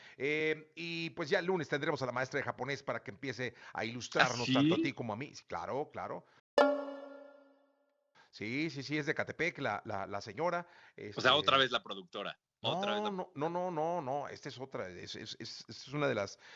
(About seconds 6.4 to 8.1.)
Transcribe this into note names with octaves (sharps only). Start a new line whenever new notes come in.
C#4 D5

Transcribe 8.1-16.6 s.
Sí, sí, sí, es de Catepec, la, la, señora. o sea, este otra vez la productora. No, no, no, no, no, no, esta es otra, es, es, es una de las,